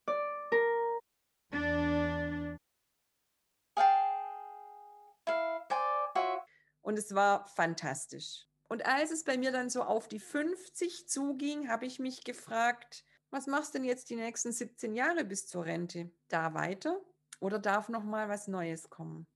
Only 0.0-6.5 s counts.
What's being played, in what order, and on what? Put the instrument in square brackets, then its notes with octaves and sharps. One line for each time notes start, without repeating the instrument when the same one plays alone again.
[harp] D5
A#4
[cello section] E2 D4
[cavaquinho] G#4 F5 G5 A5
E4 F5
C5 D5 G#5
F4 F#4 C#5 E5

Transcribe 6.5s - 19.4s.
Und es war fantastisch. Und als es bei mir dann so auf die 50 zuging, habe ich mich gefragt, was machst du denn jetzt die nächsten 17 Jahre bis zur Rente? Da weiter oder darf noch mal was Neues kommen?